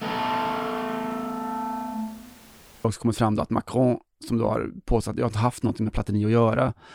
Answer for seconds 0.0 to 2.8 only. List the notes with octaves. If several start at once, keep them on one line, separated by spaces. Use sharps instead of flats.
A3 B3 A4 B4 D#5